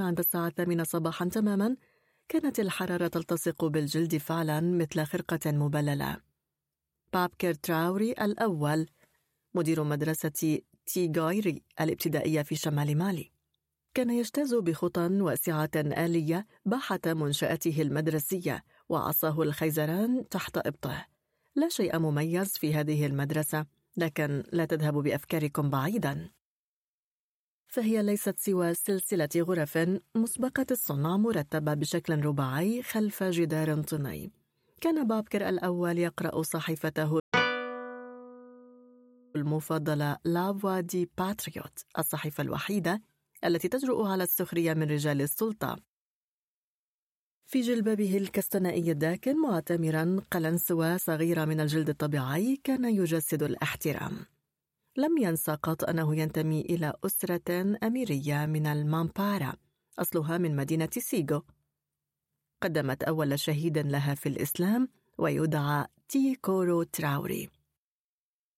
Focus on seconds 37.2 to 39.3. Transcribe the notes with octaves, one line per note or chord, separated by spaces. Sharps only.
B3 D5